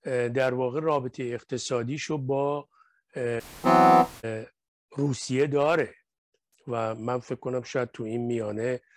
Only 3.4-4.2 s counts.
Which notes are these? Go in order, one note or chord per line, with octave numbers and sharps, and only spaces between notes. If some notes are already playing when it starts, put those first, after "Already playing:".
E3 F#3 B3 C4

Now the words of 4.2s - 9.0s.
روسیه داره و من فکر کنم شاید تو این میانه